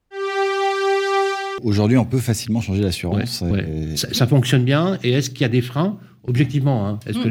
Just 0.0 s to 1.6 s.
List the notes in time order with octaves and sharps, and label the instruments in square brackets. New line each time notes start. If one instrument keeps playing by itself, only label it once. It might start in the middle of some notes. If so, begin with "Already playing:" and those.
[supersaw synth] G4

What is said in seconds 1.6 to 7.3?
Aujourd'hui, on peut facilement changer. Ouais, ouais. Ça, ça fonctionne bien. Et est-ce qu'il y a des freins Objectivement, hein, est-ce que Mm.